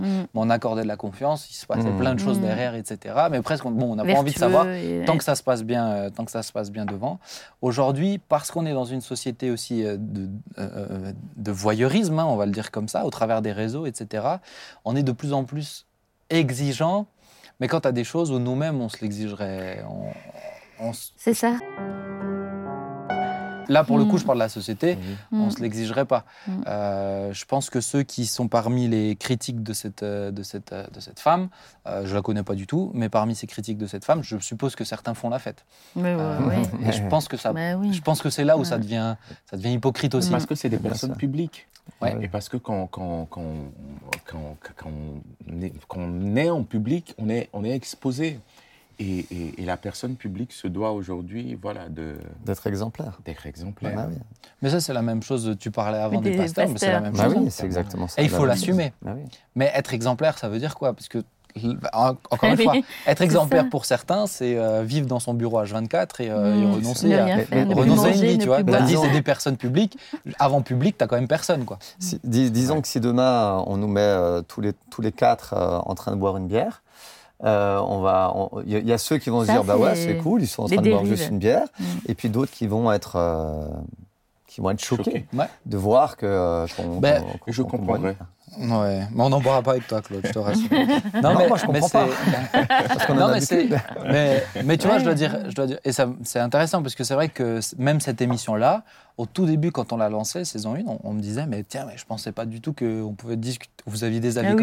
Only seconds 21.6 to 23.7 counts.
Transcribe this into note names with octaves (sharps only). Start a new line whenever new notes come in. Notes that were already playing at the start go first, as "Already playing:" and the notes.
Already playing: C#3 G4
G3
G3
C#3
G3 F#5